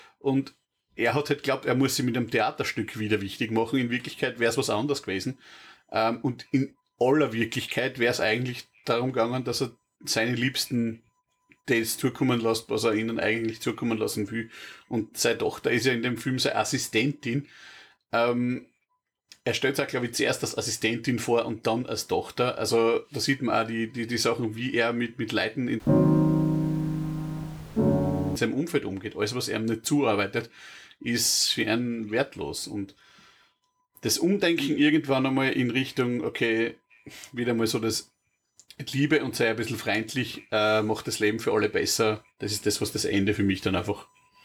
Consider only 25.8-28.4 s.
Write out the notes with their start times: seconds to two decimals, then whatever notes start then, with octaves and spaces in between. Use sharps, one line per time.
25.87 D#3 F#3 C4
27.76 F#2 D3 A3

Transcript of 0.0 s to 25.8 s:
Und er hat halt glaubt, er muss sich mit einem Theaterstück wieder wichtig machen. In Wirklichkeit wäre es was anderes gewesen. Ähm, und in aller Wirklichkeit wäre es eigentlich darum gegangen, dass er seine Liebsten das zukommen lässt, was er ihnen eigentlich zukommen lassen will. Und seine Tochter ist ja in dem Film seine Assistentin. Ähm, er stellt sich, glaube ich, zuerst als Assistentin vor und dann als Tochter. Also da sieht man auch die, die, die Sachen, wie er mit, mit Leuten in